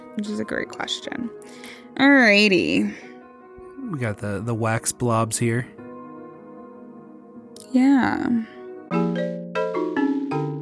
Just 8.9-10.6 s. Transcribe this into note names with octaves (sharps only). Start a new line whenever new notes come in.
F3 A#3 E4 G4 G#4 G#5
C5 D5
A4 C5 D#5 B5
D#4 F4 F#4 A4
C4 C#4 D#4 G#4
D3 E4 G4 A4 G5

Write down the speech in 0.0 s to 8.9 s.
Which is a great question. Alrighty. we got the the wax blobs here, Yeah.